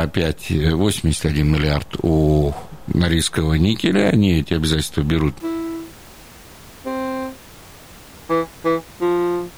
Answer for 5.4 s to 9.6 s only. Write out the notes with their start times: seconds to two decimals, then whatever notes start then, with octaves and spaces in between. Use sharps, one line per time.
5.43 E4
6.86 C4
8.30 E3
8.65 E3
9.01 F3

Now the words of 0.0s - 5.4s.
опять 81 миллиард у Норильского никеля. Они эти обязательства берут